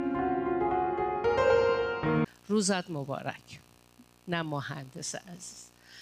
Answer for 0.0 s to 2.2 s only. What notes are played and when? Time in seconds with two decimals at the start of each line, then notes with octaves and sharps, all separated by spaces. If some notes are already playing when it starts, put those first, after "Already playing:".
Already playing: C4 C#4 F4
0.15 F4
0.19 F#4
0.46 F4
0.60 G#4
0.71 F#4
0.98 G#4
1.24 A#4
1.37 C5
1.50 A#4
2.03 D#3 A#3